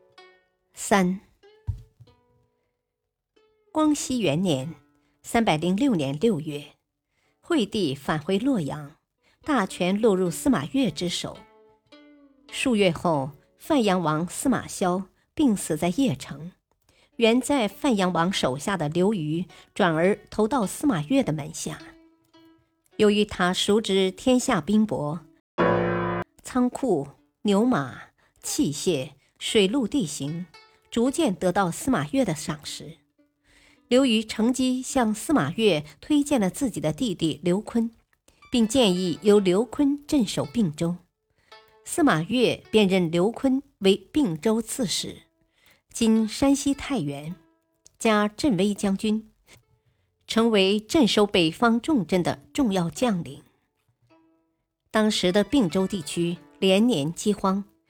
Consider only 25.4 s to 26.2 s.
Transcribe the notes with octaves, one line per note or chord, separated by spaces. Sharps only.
A#1 A2 F3 B4 C#5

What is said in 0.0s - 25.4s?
三，光熙元年（三百零六年六月），惠帝返回洛阳，大权落入司马越之手。数月后，范阳王司马萧病死在邺城，原在范阳王手下的刘虞转而投到司马越的门下。由于他熟知天下兵帛、